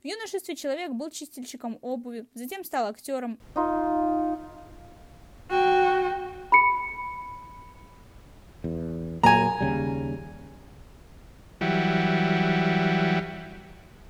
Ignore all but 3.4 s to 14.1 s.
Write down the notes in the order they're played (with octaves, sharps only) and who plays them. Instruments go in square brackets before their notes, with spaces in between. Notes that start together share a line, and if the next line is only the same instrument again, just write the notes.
[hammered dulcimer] D#4 F4
[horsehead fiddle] F#4 G5
[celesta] B5 C#7
[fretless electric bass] E2
[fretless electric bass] A#2 F#3 A#3 [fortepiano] G#5 A#5
[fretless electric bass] D#2 C#3 G3
[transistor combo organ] E3 F#3 G3